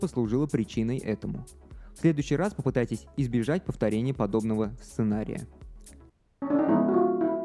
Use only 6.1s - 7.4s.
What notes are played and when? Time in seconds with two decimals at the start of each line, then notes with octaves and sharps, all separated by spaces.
6.42 C#4
6.50 D4
6.59 D#4
6.67 F3 G#3 B3 E4
6.89 F#4
6.94 F4
7.21 E4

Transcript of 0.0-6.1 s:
послужило причиной этому. В следующий раз попытайтесь избежать повторения подобного сценария.